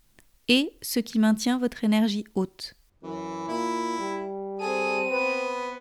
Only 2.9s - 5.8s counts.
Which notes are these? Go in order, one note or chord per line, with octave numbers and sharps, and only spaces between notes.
F#2 E3
A#2 E4
G3
C4 G#4 A4 D#7
B3 B4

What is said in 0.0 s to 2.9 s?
et ce qui maintient votre énergie haute